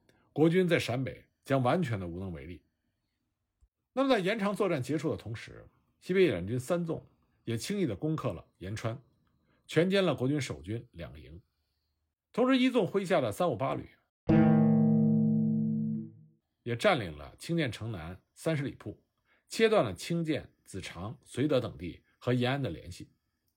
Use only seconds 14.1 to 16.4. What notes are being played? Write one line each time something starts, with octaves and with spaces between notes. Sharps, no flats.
A2 D#3 E3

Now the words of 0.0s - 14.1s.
国军在陕北将完全的无能为力。那么在延长作战结束的同时，西北野战军三纵也轻易的攻克了延川，全歼了国军守军两个营。同时，一纵麾下的三五八旅